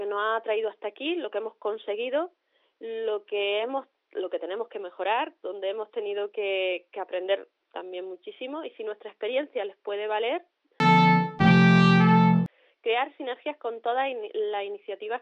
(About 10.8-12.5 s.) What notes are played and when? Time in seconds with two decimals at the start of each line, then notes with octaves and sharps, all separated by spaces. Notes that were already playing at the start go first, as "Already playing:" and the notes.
Already playing: D3 F3 B3 A4
11.40 C3 F3 A3 G4
12.00 A4